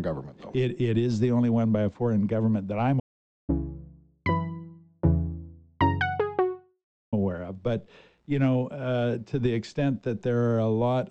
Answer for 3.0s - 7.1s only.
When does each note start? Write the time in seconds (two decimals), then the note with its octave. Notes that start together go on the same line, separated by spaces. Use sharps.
3.49 C#2 C#3 E3
4.26 F#2 E3 B5
5.03 E2 C#3 E3
5.81 F#2 C#3 E3 A#5
6.01 F#5
6.20 G#4
6.39 F#4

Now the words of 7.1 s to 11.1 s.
aware of. But you know, uh, to the extent that there are a lot